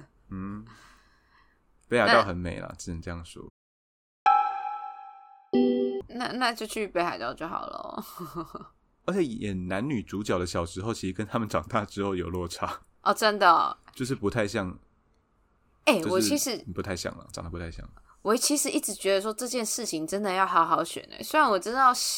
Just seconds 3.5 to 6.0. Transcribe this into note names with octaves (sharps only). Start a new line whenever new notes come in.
G5 G#5 E6
B3 G4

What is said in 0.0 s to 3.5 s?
嗯，北海道很美啦，只能这样说。